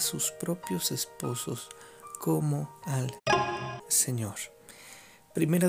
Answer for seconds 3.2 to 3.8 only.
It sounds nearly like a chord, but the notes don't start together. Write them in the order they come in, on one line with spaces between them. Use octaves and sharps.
D#5 G#5 F4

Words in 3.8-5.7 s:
Señor. Primero